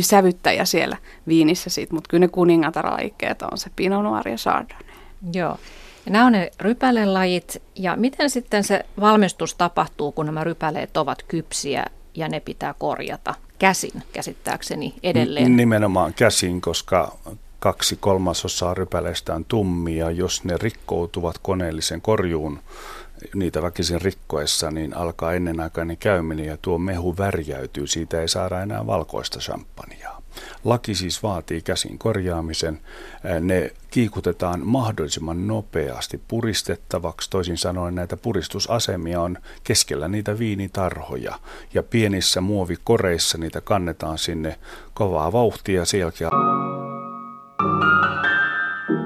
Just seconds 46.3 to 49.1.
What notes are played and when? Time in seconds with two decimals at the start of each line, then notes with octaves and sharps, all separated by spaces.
46.31 C#3 F#3 A#3 C#6 D#6
47.59 G2 D#3 F#3 D6 E6
47.81 D#6 F6
48.03 E6 F#6
48.24 G6 A6
48.88 E3 G3 A#3